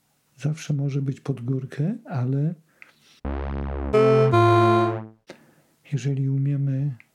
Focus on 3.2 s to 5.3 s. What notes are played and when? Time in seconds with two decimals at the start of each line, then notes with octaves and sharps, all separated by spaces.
3.25 C#2
3.94 C3 A3
4.33 A2 F4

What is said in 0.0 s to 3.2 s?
zawsze może być pod górkę, ale